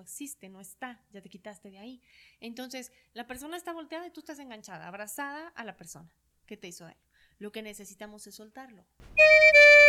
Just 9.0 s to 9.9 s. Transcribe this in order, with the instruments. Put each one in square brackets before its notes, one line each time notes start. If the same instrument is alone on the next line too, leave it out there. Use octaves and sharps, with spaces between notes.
[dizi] D#5 [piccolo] D#7
[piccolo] D7
D7
[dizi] D5 [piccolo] D7